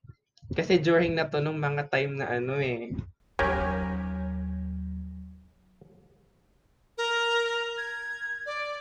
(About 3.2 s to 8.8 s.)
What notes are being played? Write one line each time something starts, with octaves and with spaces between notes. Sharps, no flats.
D#2 F#3 C#4 G4 A#4 G#5
A#4
G#6
D5